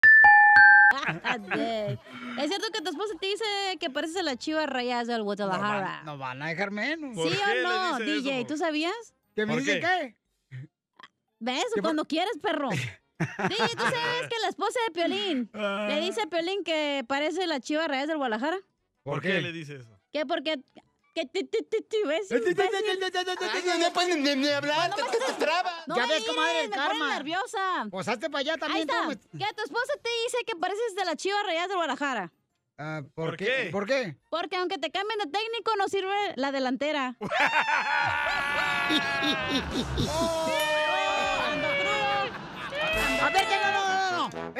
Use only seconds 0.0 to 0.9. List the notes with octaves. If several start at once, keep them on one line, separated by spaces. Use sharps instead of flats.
A6
G#5
G6